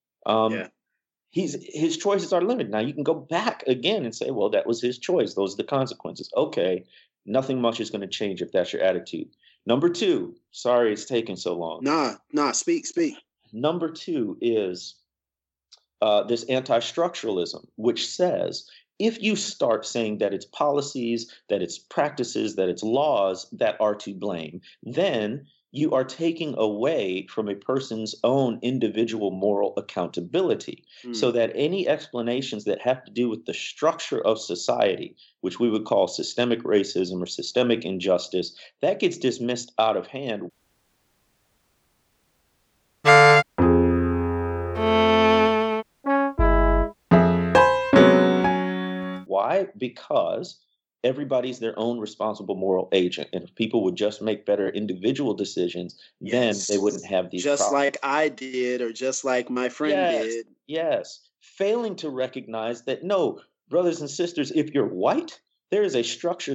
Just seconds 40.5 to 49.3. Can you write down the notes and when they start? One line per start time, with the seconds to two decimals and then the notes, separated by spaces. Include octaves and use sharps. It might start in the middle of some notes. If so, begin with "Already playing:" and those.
43.06 D3 F5
43.58 F2 G#4
44.80 A3
46.05 C#4
46.39 G1 G#3 E4
47.11 F2 G#4 E5
47.55 C5 G#5 B5
47.93 C3 F#3 G#3 B3 C#4
48.44 G#5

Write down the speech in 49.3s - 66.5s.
Why? Because everybody's their own responsible moral agent. And if people would just make better individual decisions, yes. then they wouldn't have these just problems. like I did or just like my friend yes. did. Yes. Failing to recognize that no, brothers and sisters, if you're white, there is a structure